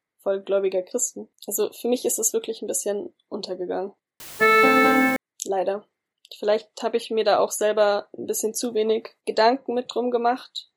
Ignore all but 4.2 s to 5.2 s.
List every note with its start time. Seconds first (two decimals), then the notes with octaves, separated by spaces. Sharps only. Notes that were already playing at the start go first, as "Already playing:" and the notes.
4.41 A3 A4
4.63 C4
4.84 C4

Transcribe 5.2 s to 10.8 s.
Leider. Vielleicht habe ich mir da auch selber ein bisschen zu wenig Gedanken mit drum gemacht,